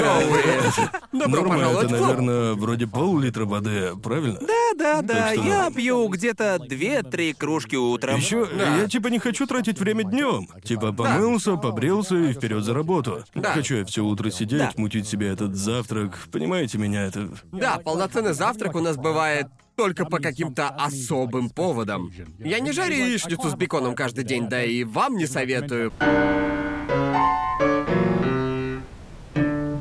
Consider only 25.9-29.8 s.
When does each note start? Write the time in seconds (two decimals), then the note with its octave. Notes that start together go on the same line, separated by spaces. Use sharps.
26.01 C2 D#3 D4 F#5 F#6
26.89 C#3 C#4 B4
27.13 F#5 A5 A#5 C6
27.60 D3 C#5 D6
27.87 A#2 E3 F#3
28.22 C3
29.36 D3